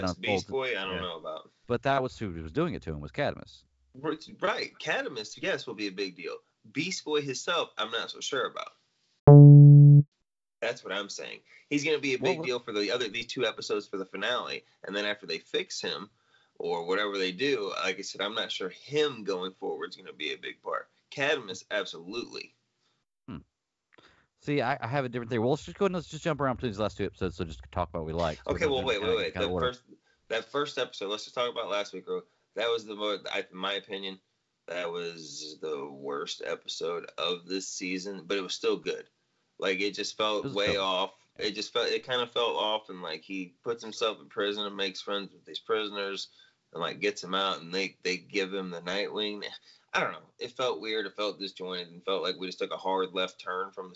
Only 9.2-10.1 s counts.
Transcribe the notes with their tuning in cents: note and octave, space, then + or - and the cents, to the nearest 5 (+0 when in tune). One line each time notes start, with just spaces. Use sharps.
D3 -30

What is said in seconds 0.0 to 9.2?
that unfolds. Beast Boy, I don't Yeah. know about. But that was who was doing it to him was Cadmus. Right, Cadmus, yes, will be a big deal. Beast Boy himself, I'm not so sure about.